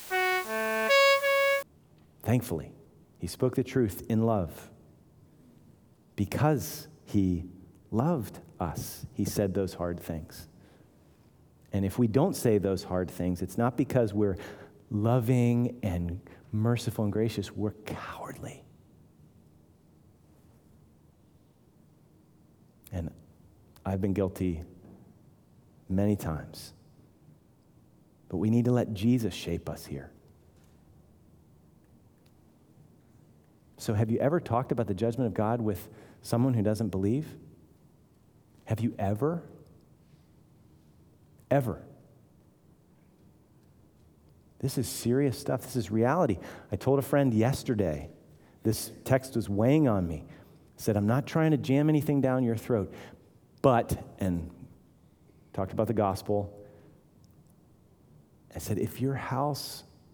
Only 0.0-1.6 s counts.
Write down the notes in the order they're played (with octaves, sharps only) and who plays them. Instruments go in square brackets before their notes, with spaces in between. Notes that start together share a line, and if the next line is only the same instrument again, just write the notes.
[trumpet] F#4
A3
C#5
C#5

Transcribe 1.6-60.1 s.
Thankfully, he spoke the truth in love. Because he loved us, he said those hard things. And if we don't say those hard things, it's not because we're loving and merciful and gracious, we're cowardly. And I've been guilty many times. But we need to let Jesus shape us here. So, have you ever talked about the judgment of God with someone who doesn't believe? Have you ever? Ever. This is serious stuff. This is reality. I told a friend yesterday, this text was weighing on me. I said, I'm not trying to jam anything down your throat, but, and talked about the gospel. I said, if your house